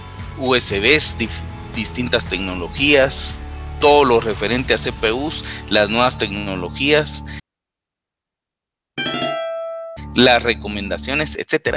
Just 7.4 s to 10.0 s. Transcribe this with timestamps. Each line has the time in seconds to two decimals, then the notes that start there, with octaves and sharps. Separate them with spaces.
8.98 G5
9.06 E5
9.14 F5
9.22 E5